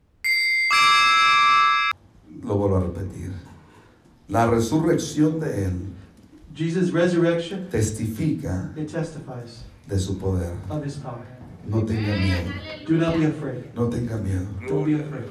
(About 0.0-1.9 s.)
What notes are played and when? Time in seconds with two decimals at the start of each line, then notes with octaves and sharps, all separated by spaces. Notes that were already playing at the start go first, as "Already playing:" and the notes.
0.24 C7 C#7
0.71 D6 E6 G#6 D7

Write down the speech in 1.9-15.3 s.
Lo vuelvo a repetir. La resurrección de Él Jesus' resurrection, testifica it testifies de su poder. of his power. No tenga miedo. Do not be afraid. No tenga miedo. Don't be afraid.